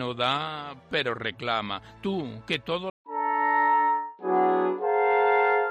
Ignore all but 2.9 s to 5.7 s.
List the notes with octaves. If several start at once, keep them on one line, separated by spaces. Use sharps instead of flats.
D4 A4 A5 A#5
F#3 B3 D4 E4 F#4 G#4
G#4 A#4 C5 F5 F#5 A5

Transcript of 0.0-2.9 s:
no da, pero reclama. Tú, que todo